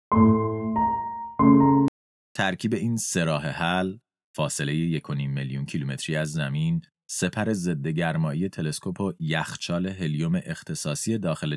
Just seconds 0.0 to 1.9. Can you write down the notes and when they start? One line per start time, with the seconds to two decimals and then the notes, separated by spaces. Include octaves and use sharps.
0.12 A2 A3 C6
0.76 A#5
1.39 C#3 A3 C6
1.60 A#5